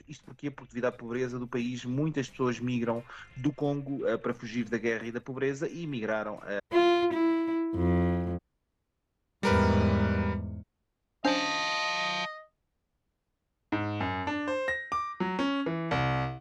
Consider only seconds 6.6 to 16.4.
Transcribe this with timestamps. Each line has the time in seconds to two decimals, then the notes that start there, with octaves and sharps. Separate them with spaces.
6.72 F4
7.13 E4
7.75 F2
9.43 E2 G#2 G3 A#4 B4
11.25 C#4 D4 C5 D#5 F5 A5
13.72 G#2
14.00 F#2
14.27 D4
14.48 C5
14.68 A#6
14.92 D6
15.20 F#3
15.39 C#4
15.66 E3
15.91 C2